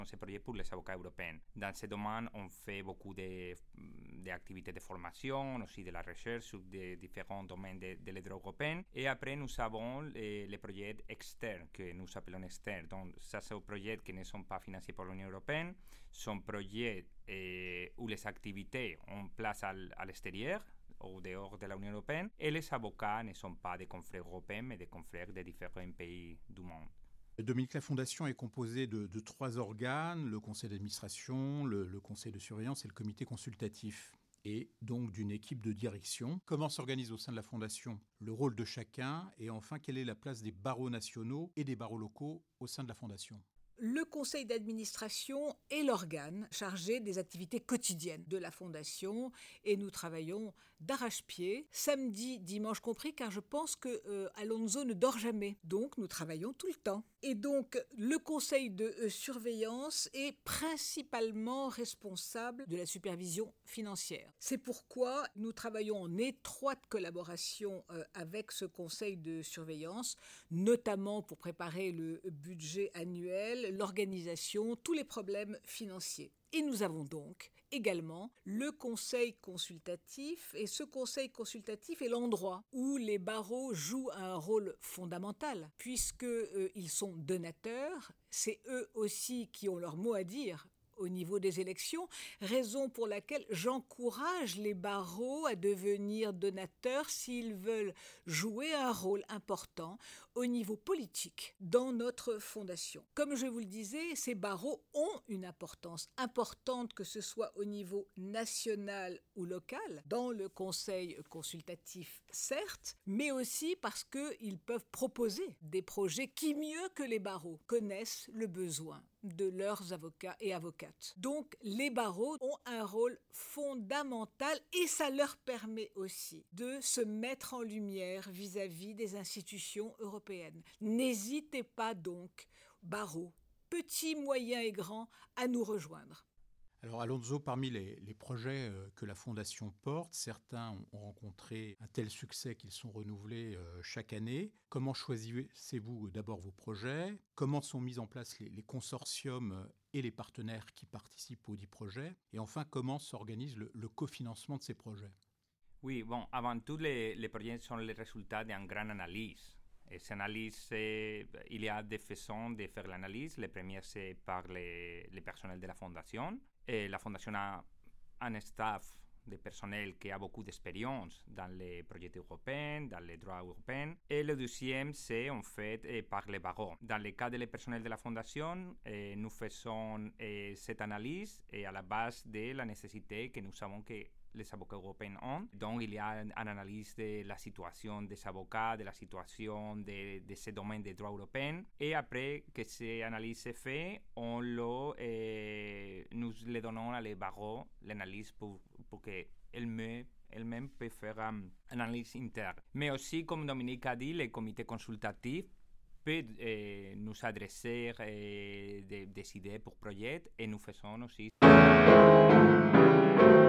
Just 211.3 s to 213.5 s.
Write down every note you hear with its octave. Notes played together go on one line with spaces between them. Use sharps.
E2 C#3 E3 A3 C#4
D#3 G#3 C4 E4
G#2 F3 A3
C#3 E3 G3
G2 D#3 F#3 A3 C4